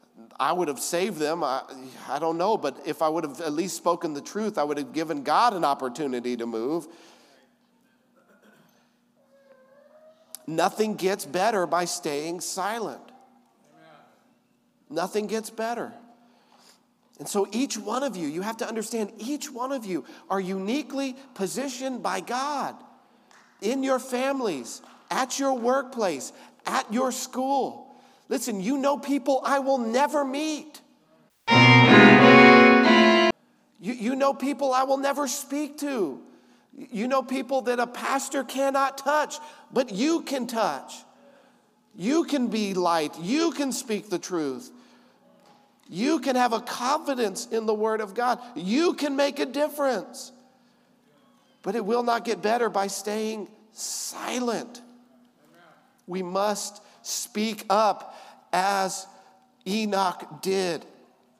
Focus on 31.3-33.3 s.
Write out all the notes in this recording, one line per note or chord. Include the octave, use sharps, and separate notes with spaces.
B2 C4 A#4
C3 G#3 A3 B3 D#4 F4
A#3 C4 F#4 G#4 B4 C#5
A3 E4 F4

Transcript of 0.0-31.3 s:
I would have saved them, I, I don't know, but if I would have at least spoken the truth, I would have given God an opportunity to move. Nothing gets better by staying silent. Amen. Nothing gets better. And so, each one of you, you have to understand, each one of you are uniquely positioned by God in your families, at your workplace, at your school. Listen, you know people I will never meet.